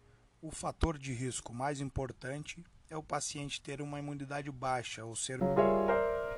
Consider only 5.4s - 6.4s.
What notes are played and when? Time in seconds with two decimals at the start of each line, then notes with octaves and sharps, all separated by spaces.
5.41 C#3 F#3
5.56 G3 F4 G#4 A#4 C#5 E5
5.88 A#4 C5 D5 E5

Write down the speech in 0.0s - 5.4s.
O fator de risco mais importante é o paciente ter uma imunidade baixa ou ser